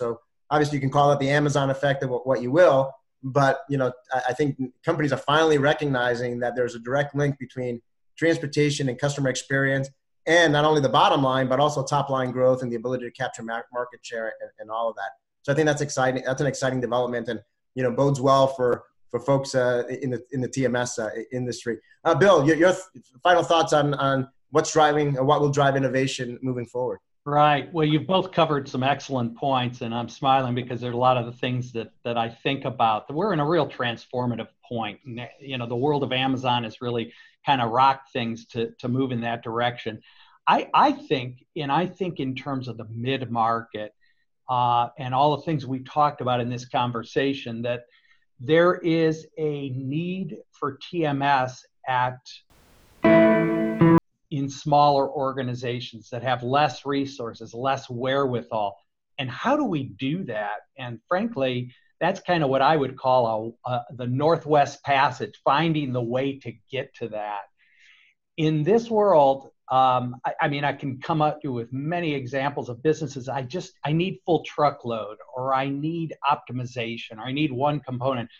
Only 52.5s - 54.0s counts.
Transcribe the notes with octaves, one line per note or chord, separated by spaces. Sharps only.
E3 A3 E4
E3